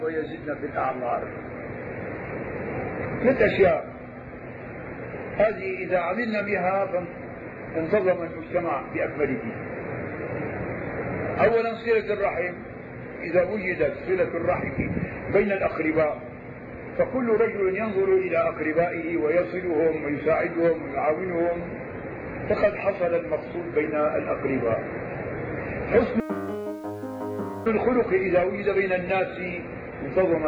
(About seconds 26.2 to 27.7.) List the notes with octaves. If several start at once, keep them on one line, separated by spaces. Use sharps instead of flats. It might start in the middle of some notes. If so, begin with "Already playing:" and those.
Already playing: D#4
G2
G#3
D#4
G#2
C4
G#2
G2